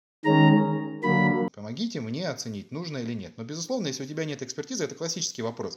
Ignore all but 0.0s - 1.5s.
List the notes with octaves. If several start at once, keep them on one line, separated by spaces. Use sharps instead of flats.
D#3 G#3 C#4 A#5
D3 F#3 A#3 B5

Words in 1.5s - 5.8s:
Помогите мне оценить, нужно или нет. Но, безусловно, если у тебя нет экспертизы, это классический вопрос.